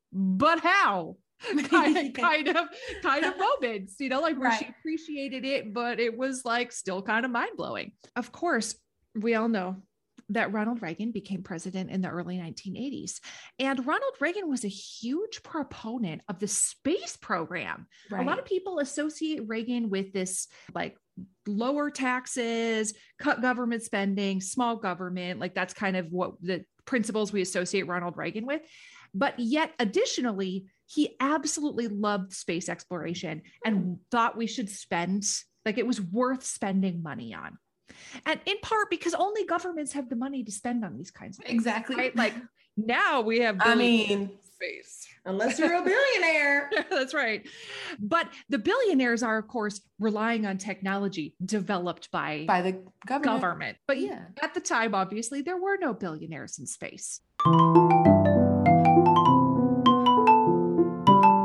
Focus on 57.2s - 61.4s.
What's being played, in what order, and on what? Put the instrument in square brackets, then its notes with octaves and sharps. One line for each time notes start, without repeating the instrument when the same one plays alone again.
[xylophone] D6
[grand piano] E3 [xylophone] C6
[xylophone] B5
C6
[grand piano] F4 [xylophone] A5
[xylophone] G5
[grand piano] G2 [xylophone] E5
[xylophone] D5
[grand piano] B3
[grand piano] E3 [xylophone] F5
[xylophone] G5
[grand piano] F4
[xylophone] A5
C6
[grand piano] C3 [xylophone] B5
[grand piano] B3
[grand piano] B3 [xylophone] C6
[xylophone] B5
[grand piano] A4
[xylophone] A5
[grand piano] F3
F4
[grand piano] G3 [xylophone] B5
[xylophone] A5